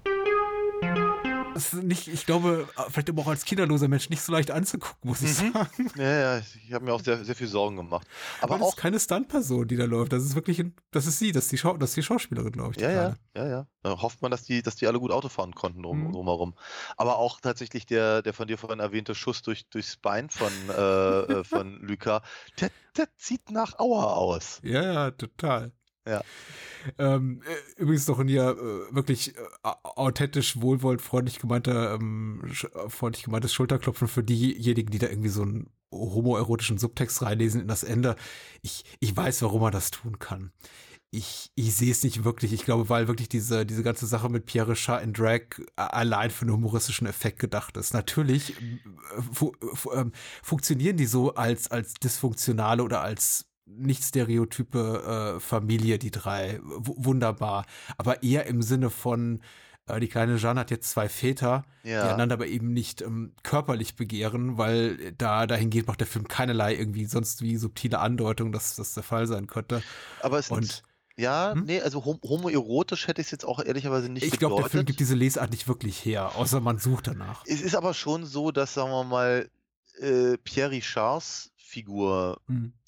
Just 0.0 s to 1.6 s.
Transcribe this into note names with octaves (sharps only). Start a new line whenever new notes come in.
G4
G#4
F3
G#4
C4